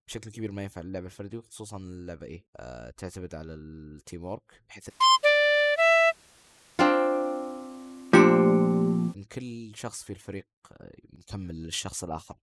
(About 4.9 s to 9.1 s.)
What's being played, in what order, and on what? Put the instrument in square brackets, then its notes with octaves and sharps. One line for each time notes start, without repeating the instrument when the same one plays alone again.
[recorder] C6
D5
E5
[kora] C4 D4 F4
[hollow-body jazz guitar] A#2 F3 [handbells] A3 G4 C#7 [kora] C4 D4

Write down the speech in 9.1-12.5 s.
إن كل شخص في الفريق يكمل الشخص الآخر.